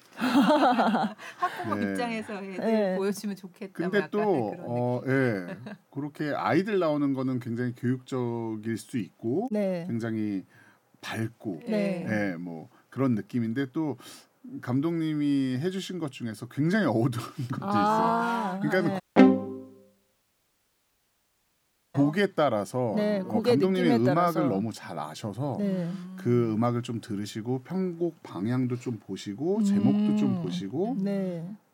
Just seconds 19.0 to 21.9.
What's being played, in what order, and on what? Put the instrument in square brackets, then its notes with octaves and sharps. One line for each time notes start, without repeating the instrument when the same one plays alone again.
[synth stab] G#2 G3 C4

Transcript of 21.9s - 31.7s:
곡에 따라서 네, 어, 곡의 감독님이 느낌에 음악을 따라서. 너무 잘 아셔서 네. 그 음악을 좀 들으시고 편곡 방향도 좀 보시고 제목도 좀 음. 보시고 네.